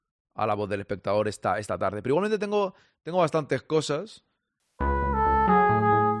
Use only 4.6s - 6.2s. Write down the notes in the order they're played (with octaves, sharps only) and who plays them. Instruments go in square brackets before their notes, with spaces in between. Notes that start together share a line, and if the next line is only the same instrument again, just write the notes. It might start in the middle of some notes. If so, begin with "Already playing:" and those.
[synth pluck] C#2 [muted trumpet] B4
[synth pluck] C#2
[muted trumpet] A4
[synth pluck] C#2
[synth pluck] F#3 [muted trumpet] G#4
[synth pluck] A2
[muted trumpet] G#4
[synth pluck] A2